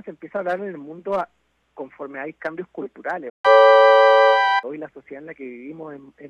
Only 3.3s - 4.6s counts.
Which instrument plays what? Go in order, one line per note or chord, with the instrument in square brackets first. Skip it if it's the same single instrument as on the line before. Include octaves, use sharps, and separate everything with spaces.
[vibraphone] A4 C#5 D6 [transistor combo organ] G5 B5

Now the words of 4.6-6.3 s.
Hoy la sociedad en la que vivimos es,